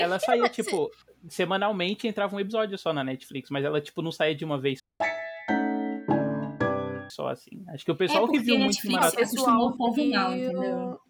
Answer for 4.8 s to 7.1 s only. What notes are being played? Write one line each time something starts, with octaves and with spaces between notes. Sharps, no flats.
E5 G#5 A6 B6 C#7
A3 C#4 D#4 F#5 G6 B6
A1 D3 A3 D4 G#5
G2 C3 D4 B4 D6 G#6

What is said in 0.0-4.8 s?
Ela saía, tipo, semanalmente entrava um episódio só na Netflix, mas ela, tipo, não saía de uma vez